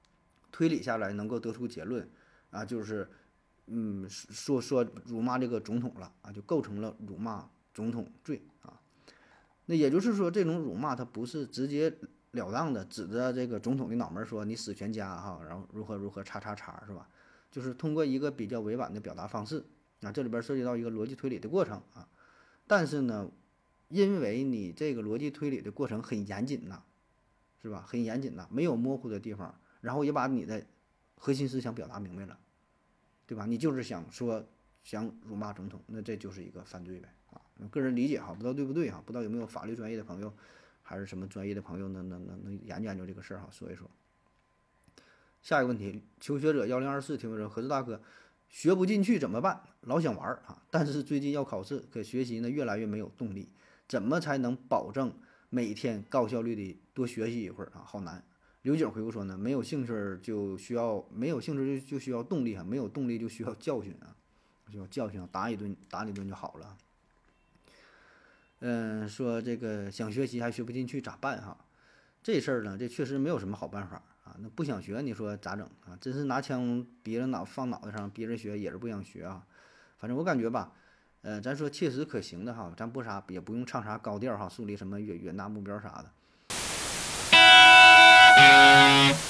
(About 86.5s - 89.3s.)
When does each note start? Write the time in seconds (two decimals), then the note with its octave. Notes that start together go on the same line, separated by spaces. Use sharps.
87.33 E4 F#5
88.38 C#3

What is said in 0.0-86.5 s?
推理下来能够得出结论啊，就是嗯，说说辱骂这个总统了啊，就构成了辱骂总统罪啊。那也就是说，这种辱骂它不是直接了当的指着这个总统的脑门说你死全家哈，然后如何如何叉叉叉是吧？就是通过一个比较委婉的表达方式啊，这里边涉及到一个逻辑推理的过程啊。但是呢，因为你这个逻辑推理的过程很严谨呐，是吧？很严谨的，没有模糊的地方，然后也把你的核心思想表达明白了，对吧？你就是想说想辱骂总统，那这就是一个犯罪呗啊。个人理解哈，不知道对不对哈？不知道有没有法律专业的朋友，还是什么专业的朋友能能能能研究研究这个事儿哈，说一说。下一个问题，求学者幺零二四提问说：“何子大哥，学不进去怎么办？老想玩儿啊，但是最近要考试，可学习呢越来越没有动力，怎么才能保证每天高效率的多学习一会儿啊？好难。”刘景回复说：“呢，没有兴趣就需要没有兴趣就就需要动力啊，没有动力就需要教训啊，需要教训啊，打一顿打你一顿就好了。”嗯，说这个想学习还学不进去咋办哈？这事儿呢，这确实没有什么好办法。啊，那不想学，你说咋整啊？真是拿枪逼着脑放脑袋上，逼着学也是不想学啊。反正我感觉吧，呃，咱说切实可行的哈，咱不啥也不用唱啥高调哈，树立什么远远大目标啥的。